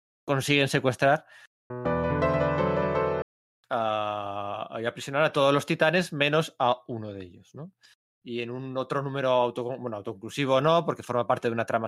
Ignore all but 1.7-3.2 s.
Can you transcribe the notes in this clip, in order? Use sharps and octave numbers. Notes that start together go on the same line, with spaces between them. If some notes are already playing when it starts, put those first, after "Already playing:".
Already playing: B2
E2 B4 D5
B4 D5
D3
C5 E5
D3 E5
B4 D5
F#3 A4 C5
B4 D5
F#3
A4 C5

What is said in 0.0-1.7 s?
consiguen secuestrar